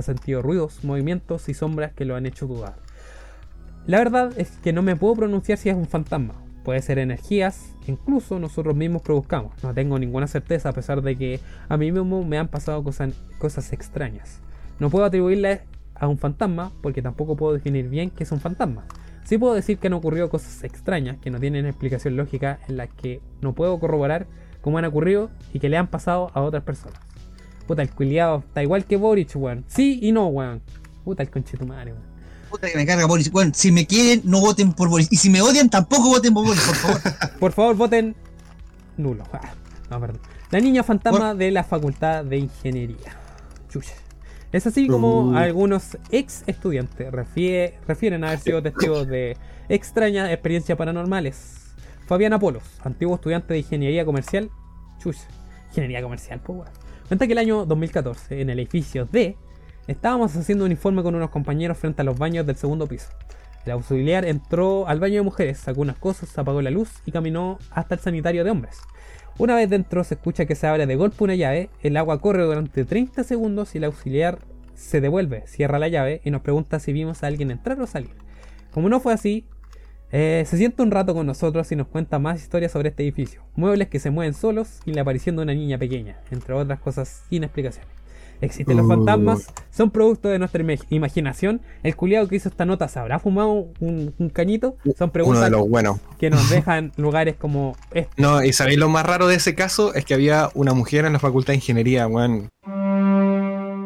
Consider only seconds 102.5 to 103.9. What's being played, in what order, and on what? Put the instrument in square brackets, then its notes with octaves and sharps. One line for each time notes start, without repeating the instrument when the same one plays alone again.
[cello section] G3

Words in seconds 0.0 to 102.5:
sentido ruidos, movimientos y sombras que lo han hecho dudar. La verdad es que no me puedo pronunciar si es un fantasma. Puede ser energías incluso nosotros mismos produzcamos. No tengo ninguna certeza a pesar de que a mí mismo me han pasado cosas, cosas extrañas. No puedo atribuirle a un fantasma porque tampoco puedo definir bien qué es un fantasma. Sí puedo decir que han ocurrido cosas extrañas que no tienen explicación lógica en las que no puedo corroborar cómo han ocurrido y que le han pasado a otras personas. Puta, el culiado está igual que Boric, weón. Sí y no, weón. Puta, el conchetumare, weón. Puta que me carga Boris. Bueno, si me quieren, no voten por Boris. Y si me odian, tampoco voten por Boris, por favor. Por favor, voten nulo. Ah, no, perdón. La niña fantasma de la Facultad de Ingeniería. Chucha. Es así como Uh. algunos ex estudiantes refie- refieren haber sido testigos de extrañas experiencias paranormales. Fabián Apolos, antiguo estudiante de Ingeniería Comercial. Chucha. Ingeniería Comercial, pues weón. Cuenta que el año 2014, en el edificio D, estábamos haciendo un informe con unos compañeros frente a los baños del segundo piso. El auxiliar entró al baño de mujeres, sacó unas cosas, apagó la luz y caminó hasta el sanitario de hombres. Una vez dentro se escucha que se abre de golpe una llave, el agua corre durante 30 segundos y el auxiliar se devuelve, cierra la llave y nos pregunta si vimos a alguien entrar o salir. Como no fue así, eh, se sienta un rato con nosotros y nos cuenta más historias sobre este edificio. Muebles que se mueven solos y la aparición de una niña pequeña, entre otras cosas sin explicación. Existen los Uh. fantasmas, son producto de nuestra ima- imaginación. El culiado que hizo esta nota se habrá fumado un, un cañito. Son Uno preguntas de los buenos. que nos dejan lugares como este. No, y sabéis lo más raro de ese caso es que había una mujer en la facultad de ingeniería, weón.